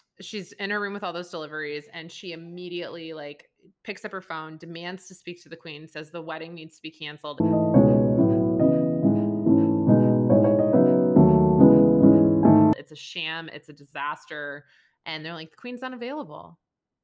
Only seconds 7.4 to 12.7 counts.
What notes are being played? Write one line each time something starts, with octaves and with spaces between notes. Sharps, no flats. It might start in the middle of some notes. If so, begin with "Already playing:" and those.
Already playing: G#2 E3 A3
D#5
C#2 B2 G#3 D#4 C#5
A2 F#3 B3 E4
C#3 E3 B3 D#5
A2 G#3 D#4
G#2 E3 A3 C#4 E4
B2 G#3 D#4
A2 G#3 D#4 C#5
C#5
D#5
C#3 F#3 B3 D#4 E5
D#2 D#3 F#3 A3
C#3 E3 G#3 B3 E4
G#2 E3 G#3 C#4 E4
G#2 D#3 A3 D#4 G#5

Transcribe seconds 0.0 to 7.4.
she's in her room with all those deliveries and she immediately like picks up her phone demands to speak to the queen says the wedding needs to be canceled.